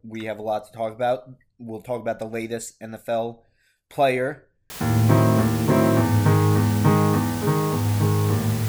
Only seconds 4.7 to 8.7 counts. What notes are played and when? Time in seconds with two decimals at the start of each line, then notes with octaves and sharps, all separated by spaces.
4.80 D#2 A2
5.09 D#3 F#3 C4 E4
5.38 D#2
5.68 D#3 F#3 C4 E4
5.96 E2 G#2
6.25 D#3 G#3
6.55 E2
6.84 D#3 G#3
7.13 E2
7.41 G#3
7.47 D#3
7.71 E2 G#2
8.00 D#3 G#3
8.29 D#2 A2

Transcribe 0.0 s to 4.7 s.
We have a lot to talk about. We'll talk about the latest NFL player